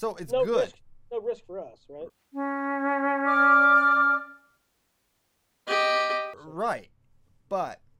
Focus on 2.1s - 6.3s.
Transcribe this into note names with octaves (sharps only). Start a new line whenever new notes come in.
C#4
D5 D6 F6
G4 D#5